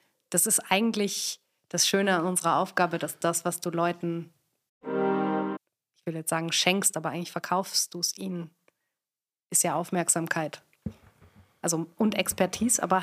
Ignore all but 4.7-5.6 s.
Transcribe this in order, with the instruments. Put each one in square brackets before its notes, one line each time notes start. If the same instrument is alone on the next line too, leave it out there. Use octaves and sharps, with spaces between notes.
[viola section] D#3 G3 C4 G4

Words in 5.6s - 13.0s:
ich will jetzt sagen, schenkst, aber eigentlich verkaufst du es ihnen, ist ja Aufmerksamkeit. Also und Expertise, aber